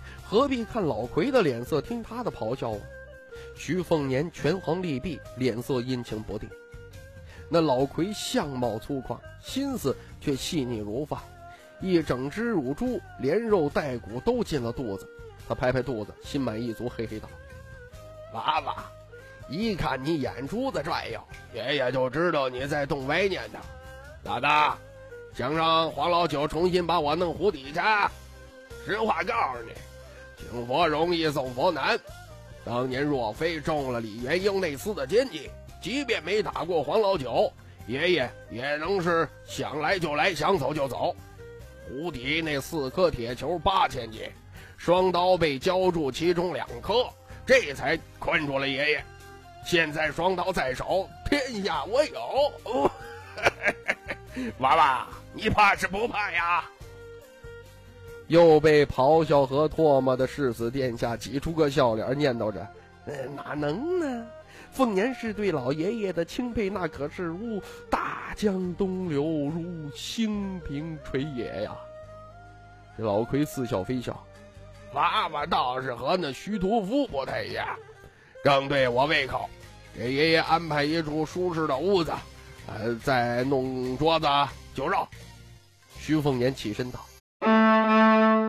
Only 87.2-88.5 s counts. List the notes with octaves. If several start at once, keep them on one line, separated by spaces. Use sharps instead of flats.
A3
A3